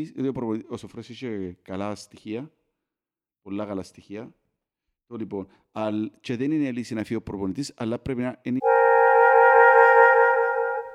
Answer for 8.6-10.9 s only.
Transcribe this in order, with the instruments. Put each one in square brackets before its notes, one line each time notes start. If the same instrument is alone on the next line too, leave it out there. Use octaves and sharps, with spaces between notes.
[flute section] A#4 C5 G5 G#5